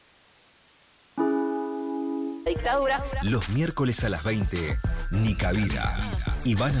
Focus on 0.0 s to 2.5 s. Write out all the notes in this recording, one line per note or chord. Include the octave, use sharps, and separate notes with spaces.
C#4 E4 G#4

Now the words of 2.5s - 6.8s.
dictadura. Los miércoles a las 20, Ni Cabida. Ivana